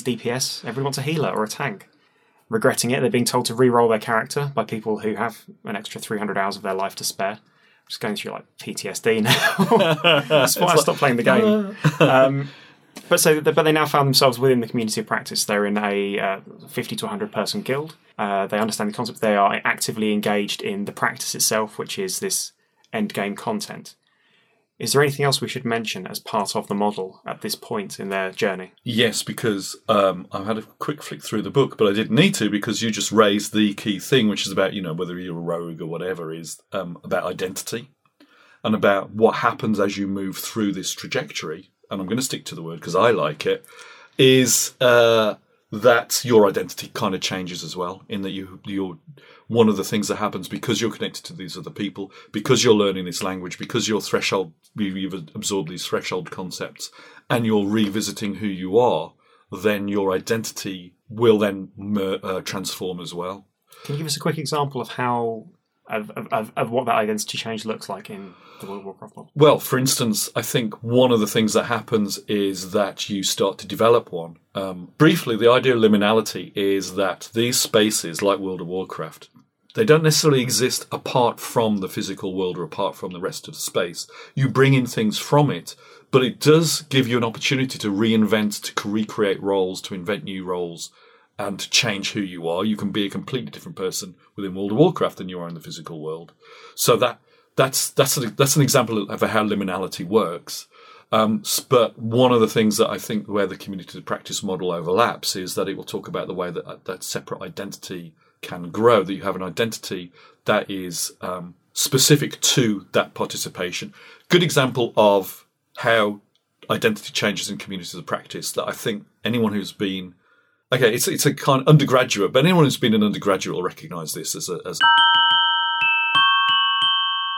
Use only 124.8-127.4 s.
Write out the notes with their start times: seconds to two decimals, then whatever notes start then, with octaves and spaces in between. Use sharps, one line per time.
124.81 A#5 E6 G6 F#7
124.98 G7
125.15 F#7
125.31 G7
125.81 E7
126.15 C#6 G6 G7
126.49 F#7
126.82 G7